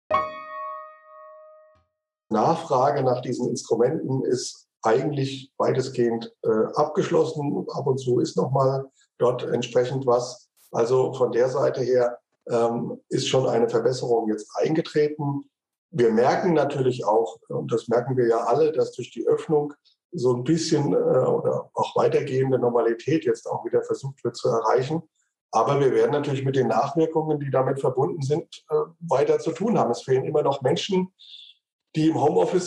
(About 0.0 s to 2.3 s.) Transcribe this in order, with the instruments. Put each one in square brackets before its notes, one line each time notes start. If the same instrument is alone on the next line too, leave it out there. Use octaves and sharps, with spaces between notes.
[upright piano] D#5 C#6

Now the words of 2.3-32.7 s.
Nachfrage nach diesen Instrumenten ist eigentlich weitestgehend äh, abgeschlossen. Ab und zu ist nochmal dort entsprechend was. Also von der Seite her ähm, ist schon eine Verbesserung jetzt eingetreten. Wir merken natürlich auch, und das merken wir ja alle, dass durch die Öffnung so ein bisschen äh, oder auch weitergehende Normalität jetzt auch wieder versucht wird zu erreichen. Aber wir werden natürlich mit den Nachwirkungen, die damit verbunden sind, äh, weiter zu tun haben. Es fehlen immer noch Menschen, die im Homeoffice